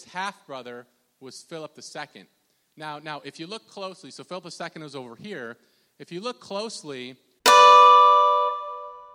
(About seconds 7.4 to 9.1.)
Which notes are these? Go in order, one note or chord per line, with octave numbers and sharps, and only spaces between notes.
B4 D5